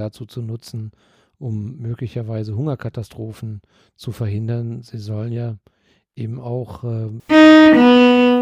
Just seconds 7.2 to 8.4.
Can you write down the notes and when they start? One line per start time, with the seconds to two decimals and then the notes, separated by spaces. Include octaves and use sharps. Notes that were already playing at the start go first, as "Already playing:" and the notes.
7.31 D#4
7.76 B3